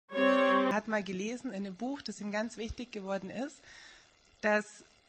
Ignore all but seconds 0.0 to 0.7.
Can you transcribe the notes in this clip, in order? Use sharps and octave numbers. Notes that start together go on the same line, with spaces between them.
G3 C4 C#5